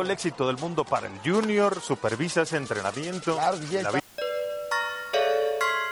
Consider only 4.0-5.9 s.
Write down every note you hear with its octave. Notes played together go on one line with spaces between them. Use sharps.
B4 D5
A#5 C#6 F6 A6 A#6
G#4 A4 C#5 D5 E5 F5
C6 C#6 F6 G#6 B6 C7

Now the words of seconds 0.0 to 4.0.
el éxito del mundo para el Junior. Supervisa ese entrenamiento. Claro la estamos-